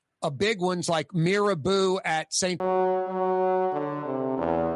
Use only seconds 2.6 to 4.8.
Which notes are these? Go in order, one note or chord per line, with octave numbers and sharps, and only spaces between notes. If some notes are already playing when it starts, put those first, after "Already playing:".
Already playing: F#3
F#3
D3
C3
E2